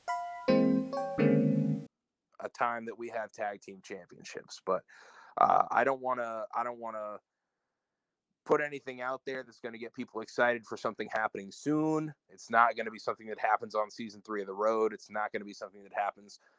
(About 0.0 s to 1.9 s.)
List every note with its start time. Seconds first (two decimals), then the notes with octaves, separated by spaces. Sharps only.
0.08 F5 B5
0.48 E3 G#3 A#3 C4 C5
0.93 C#5 G5
1.18 D3 D#3 G#3 A#3 C4 C#4